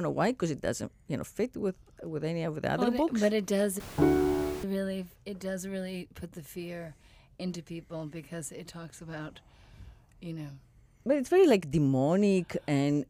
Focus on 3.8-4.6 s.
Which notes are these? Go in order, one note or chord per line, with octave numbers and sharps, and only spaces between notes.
D2 F#4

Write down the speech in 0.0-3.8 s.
know why, because it doesn't, you know, fit with with any of the other Well, books. But it does